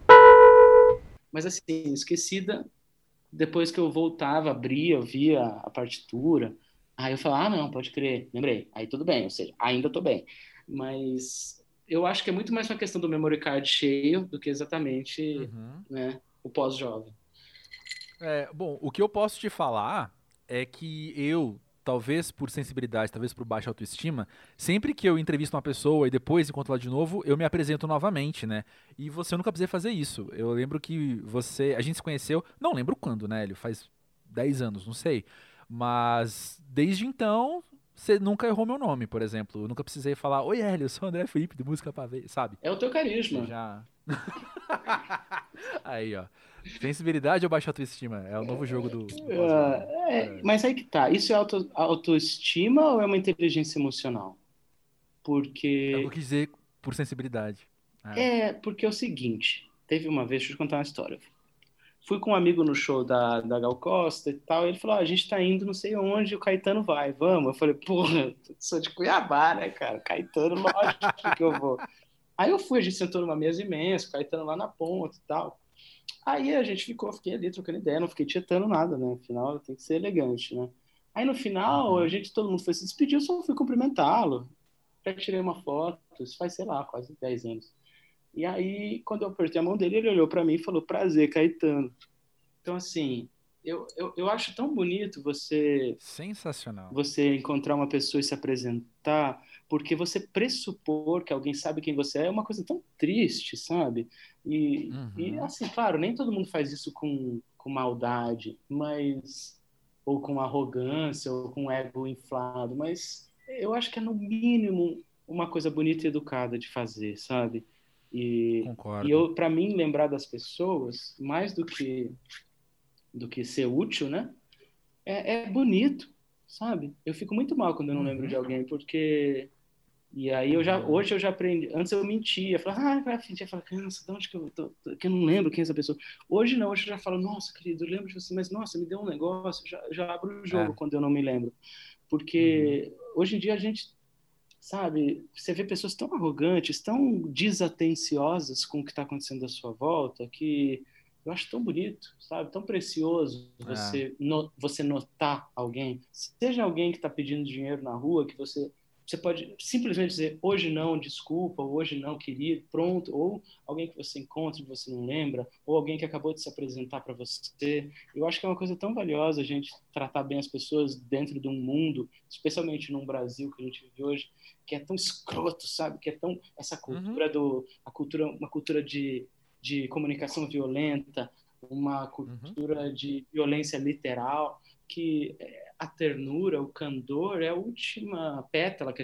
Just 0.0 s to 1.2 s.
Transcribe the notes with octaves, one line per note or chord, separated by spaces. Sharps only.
A4 B4 B5